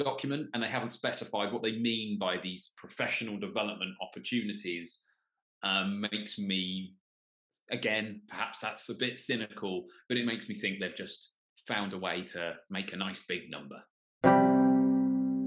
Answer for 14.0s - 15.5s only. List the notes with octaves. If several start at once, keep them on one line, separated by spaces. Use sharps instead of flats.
C3 G3 G4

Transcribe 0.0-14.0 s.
document and they haven't specified what they mean by these professional development opportunities um, makes me again, perhaps that's a bit cynical, but it makes me think they've just found a way to make a nice big number.